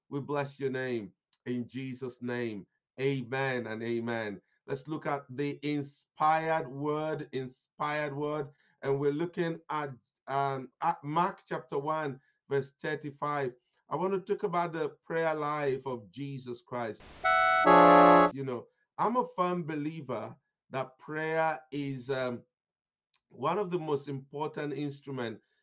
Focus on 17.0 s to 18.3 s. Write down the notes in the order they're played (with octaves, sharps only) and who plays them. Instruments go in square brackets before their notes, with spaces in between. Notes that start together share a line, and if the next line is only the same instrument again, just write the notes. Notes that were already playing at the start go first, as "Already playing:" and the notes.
[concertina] E5 F#5
[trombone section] F3 D4 [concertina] G#4 C#5 E5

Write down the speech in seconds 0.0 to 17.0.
We bless your name in Jesus' name. Amen and amen. Let's look at the inspired word, inspired word. And we're looking at, um, at Mark chapter 1, verse 35. I want to talk about the prayer life of Jesus Christ.